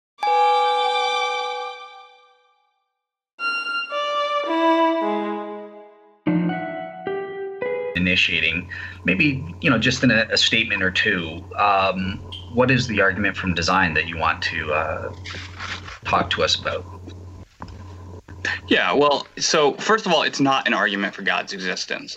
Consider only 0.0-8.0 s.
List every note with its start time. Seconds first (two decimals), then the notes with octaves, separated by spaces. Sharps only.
0.23 B4 G5 G#5 D6
3.40 F6
3.91 D5
4.46 E4
5.02 G#3
6.27 F3 D4 D#4
6.49 E5 F#5
7.07 G4
7.62 G#4 B4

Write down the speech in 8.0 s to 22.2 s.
initiating, maybe you know just in a, a statement or two. Um, what is the argument from design that you want to uh, talk to us about? Yeah, well, so first of all, it's not an argument for God's existence.